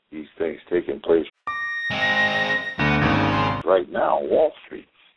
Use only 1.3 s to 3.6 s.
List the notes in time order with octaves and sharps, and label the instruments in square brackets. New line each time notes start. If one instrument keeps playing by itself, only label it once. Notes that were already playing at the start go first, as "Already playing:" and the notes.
[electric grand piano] D6 [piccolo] A#6
[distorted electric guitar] G#3 C4
[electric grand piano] D2 D3 [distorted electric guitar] B3
[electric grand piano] G#1 D#2 [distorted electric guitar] C#3
[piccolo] C6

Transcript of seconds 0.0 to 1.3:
these things taking place